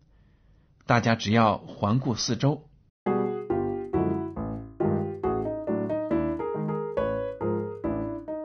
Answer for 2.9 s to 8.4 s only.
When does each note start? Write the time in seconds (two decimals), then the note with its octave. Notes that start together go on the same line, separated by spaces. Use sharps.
3.06 B2 G3 F#4 G#4
3.50 G1 F4 G4
3.93 F#2 D3 F3 G#3 E4 F#4
4.36 A1
4.80 G2 D#3 G#3 F4 G4
5.23 A1 F#4 G#4
5.45 D#4
5.67 A2 F#3 D4
5.90 D#4
6.10 D#2 D4 E4
6.39 G#4 A#4
6.54 D#3 G#3
6.68 G#4 A#4
6.97 A1 B4 C#5
7.41 G#2 F3 G#4 A#4
7.84 A1 D4 E4
8.28 D#4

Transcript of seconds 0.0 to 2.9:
大家只要环顾四周，